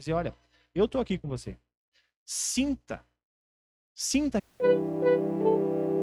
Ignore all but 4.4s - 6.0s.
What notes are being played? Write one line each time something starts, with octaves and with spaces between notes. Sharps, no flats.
G2 E3 G3 B4
B4
A4